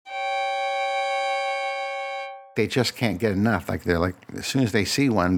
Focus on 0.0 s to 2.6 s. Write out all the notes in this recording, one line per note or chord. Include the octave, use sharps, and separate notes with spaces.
C#5 G5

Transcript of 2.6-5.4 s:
they just can't get enough. Like they're like, as soon as they see one,